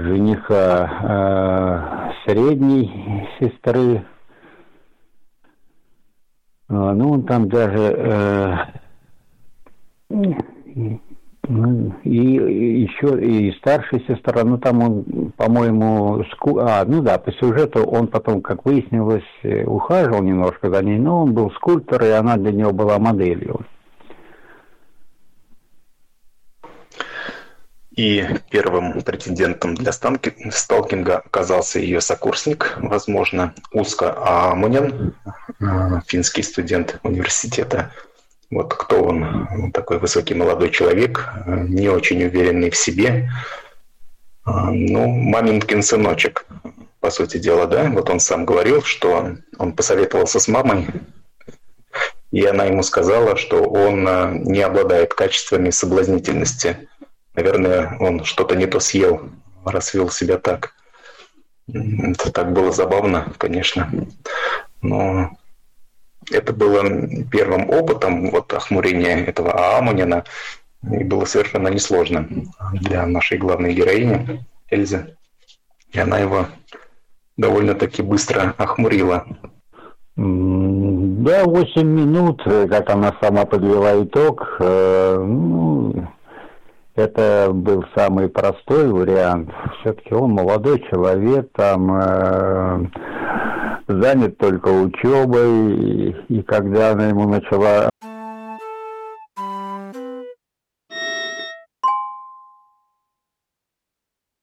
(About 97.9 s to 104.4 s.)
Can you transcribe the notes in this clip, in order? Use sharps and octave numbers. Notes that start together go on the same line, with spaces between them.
A3 A5
A4
G3 B5
C4 B4
E5 A#6
G#5 C6